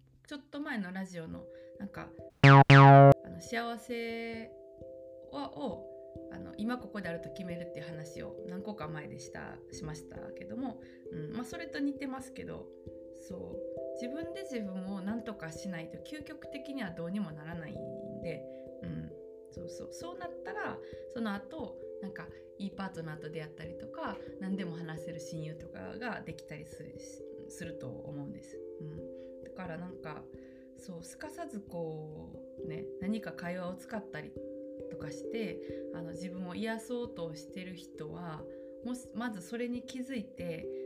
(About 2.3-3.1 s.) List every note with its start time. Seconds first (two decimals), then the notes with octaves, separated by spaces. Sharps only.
2.44 C#3
2.70 C#3